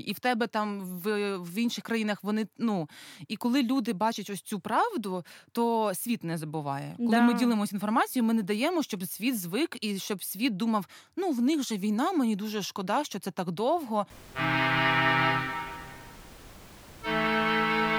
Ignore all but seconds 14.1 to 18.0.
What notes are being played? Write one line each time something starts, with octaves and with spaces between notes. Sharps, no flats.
C3 E3 C4 D#4
E3 A3 D#4 A4